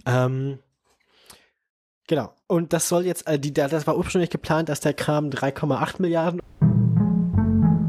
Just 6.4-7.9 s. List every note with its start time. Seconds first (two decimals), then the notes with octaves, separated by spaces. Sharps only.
6.62 A#2 D#3 E3 G3
6.96 F3 G#3
7.33 F#1 A3
7.62 E3 G#3